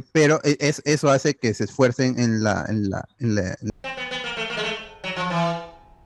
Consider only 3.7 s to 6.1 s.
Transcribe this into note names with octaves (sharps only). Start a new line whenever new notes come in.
C4
B3
B3
A#3
A3
A#3
G#3
A3
F#3
F3
E3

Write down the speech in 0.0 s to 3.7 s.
Pero e- es, eso hace que se esfuercen en la, en la, en la, en